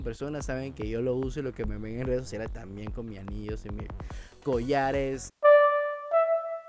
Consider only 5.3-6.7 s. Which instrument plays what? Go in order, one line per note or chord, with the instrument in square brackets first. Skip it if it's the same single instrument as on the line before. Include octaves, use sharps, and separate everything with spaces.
[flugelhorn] D5
E5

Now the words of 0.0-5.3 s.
persona saben que yo lo uso y lo que me ven en redes sociales también con mis anillos y mis collares